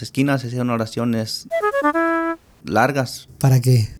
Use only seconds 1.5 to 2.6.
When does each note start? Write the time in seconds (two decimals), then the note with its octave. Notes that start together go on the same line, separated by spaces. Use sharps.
1.51 E5
1.62 G#4
1.72 C#5
1.83 D4
1.94 E4